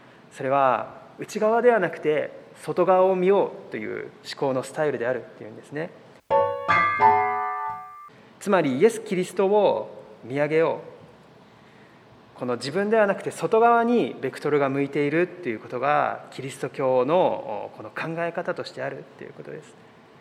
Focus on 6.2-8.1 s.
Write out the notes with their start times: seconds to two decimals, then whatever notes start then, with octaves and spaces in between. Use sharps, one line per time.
6.30 B4 C#5 A5
6.69 D6 D#6 G6 G#6 B6 C7
6.99 G#4 F#5 A5 B5